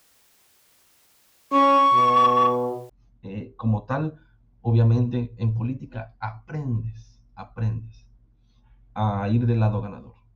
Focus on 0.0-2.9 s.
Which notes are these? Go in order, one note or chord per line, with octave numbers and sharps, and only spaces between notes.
C#4 C#6
B2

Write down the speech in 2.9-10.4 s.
Eh, como tal, obviamente en política aprendes, aprendes a ir del lado ganador.